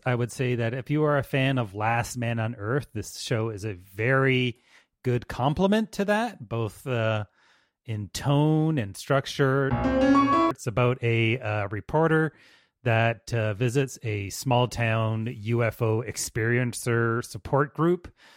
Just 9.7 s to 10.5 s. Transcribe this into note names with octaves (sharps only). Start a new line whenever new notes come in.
A#1
C4
C#4
C#6
E4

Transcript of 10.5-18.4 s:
It's about a uh, reporter that uh, visits a small town UFO experiencer support group